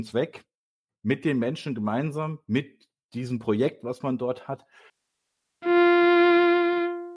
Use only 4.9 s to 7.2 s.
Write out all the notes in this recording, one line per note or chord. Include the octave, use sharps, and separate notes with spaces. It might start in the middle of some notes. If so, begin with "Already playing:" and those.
F4